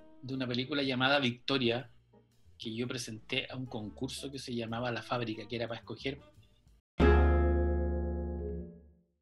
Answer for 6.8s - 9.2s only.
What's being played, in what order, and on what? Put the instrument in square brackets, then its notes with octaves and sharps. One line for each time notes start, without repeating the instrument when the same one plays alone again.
[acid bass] D2 [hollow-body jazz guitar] F3 C4 [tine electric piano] A#3 G#4 G#6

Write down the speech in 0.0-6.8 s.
de una película llamada Victoria, que yo presenté a un concurso que se llamaba La Fábrica, que era para escoger.